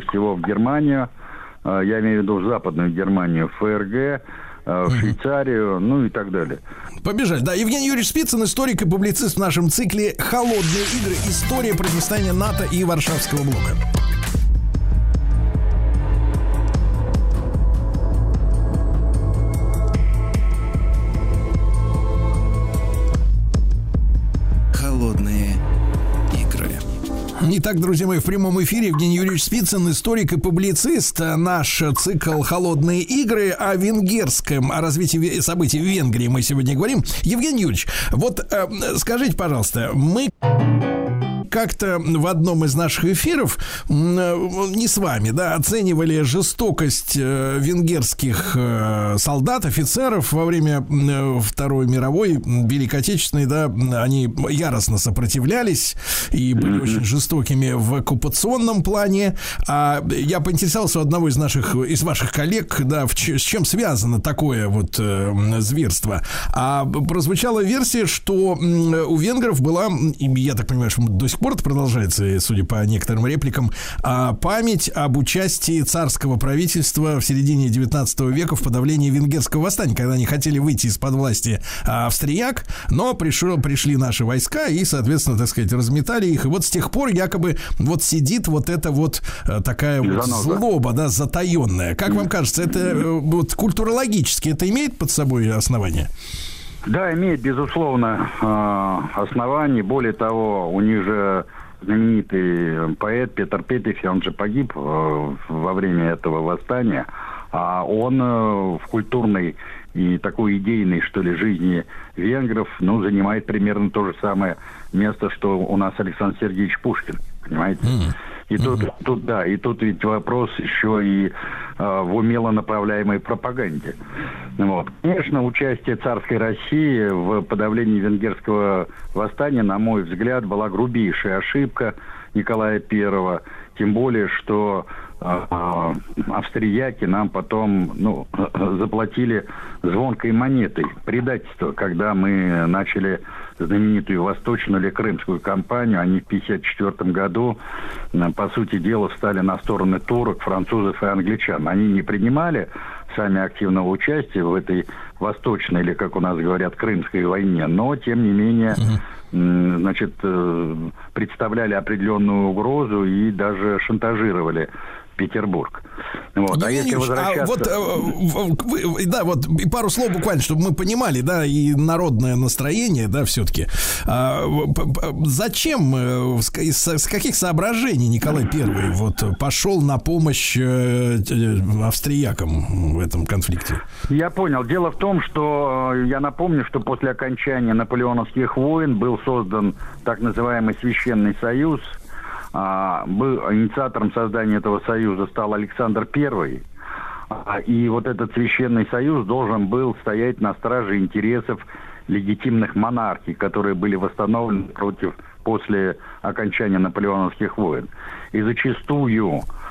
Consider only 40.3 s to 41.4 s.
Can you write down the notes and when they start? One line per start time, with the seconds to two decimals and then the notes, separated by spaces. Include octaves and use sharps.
40.43 A#2 C#3 B4 F5 A#5
40.59 A#2 D3 D#3 A3 C#4 G4
40.81 E2 B3 C#4 G4
41.07 B2
41.21 C2 G4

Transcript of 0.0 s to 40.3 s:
всего в Германию, э, я имею в виду в Западную Германию, в ФРГ, э, в Швейцарию, ну и так далее. Побежали. Да, Евгений Юрьевич Спицын, историк и публицист в нашем цикле «Холодные игры. История противостояния НАТО и Варшавского блока». Итак, друзья мои, в прямом эфире Евгений Юрьевич Спицын, историк и публицист. Наш цикл «Холодные игры» о венгерском, о развитии событий в Венгрии мы сегодня говорим. Евгений Юрьевич, вот э, скажите, пожалуйста, мы